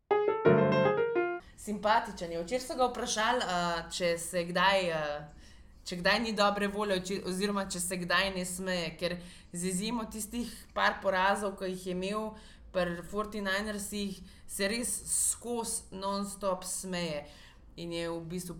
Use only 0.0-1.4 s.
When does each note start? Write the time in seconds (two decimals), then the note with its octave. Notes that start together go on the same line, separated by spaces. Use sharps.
0.11 G#4
0.28 A4
0.45 G2 D3 F#3 A3 A#4
0.58 C5
0.72 C5
0.85 G#4
0.97 A#4
1.15 F4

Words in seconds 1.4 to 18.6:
simpatičen je. Včeraj so ga vprašali, uh, če se kdaj. Uh, Če kdaj ni dobre volje, če- oziroma če se kdaj ne smeje, ker z izjemo tistih par porazov, ki jih je imel pri 49ersih, se res skozi non-stop smeje. In je v bistvu